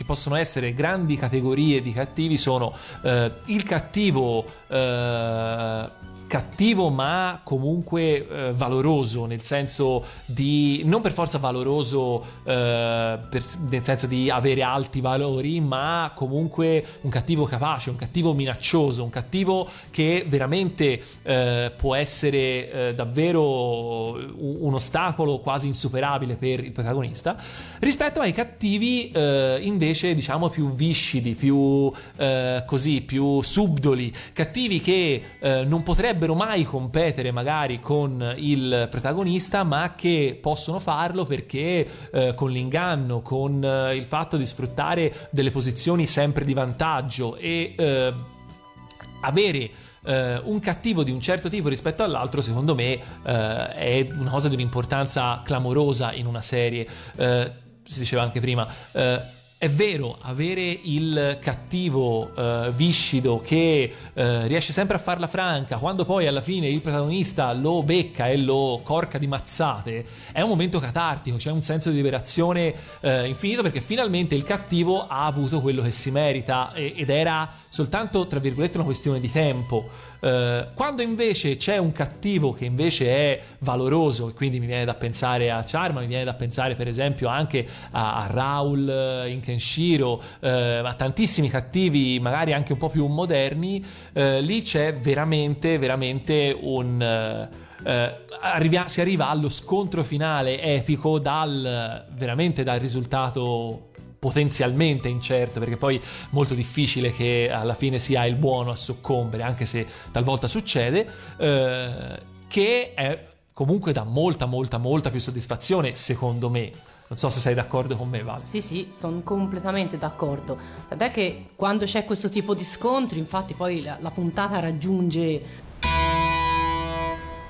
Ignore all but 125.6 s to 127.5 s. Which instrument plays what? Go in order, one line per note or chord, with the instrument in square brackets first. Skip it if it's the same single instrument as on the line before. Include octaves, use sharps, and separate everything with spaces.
[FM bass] D2 [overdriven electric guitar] E4 B4